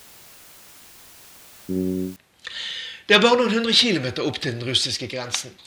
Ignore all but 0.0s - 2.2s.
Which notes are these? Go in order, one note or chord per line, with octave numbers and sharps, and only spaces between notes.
F#2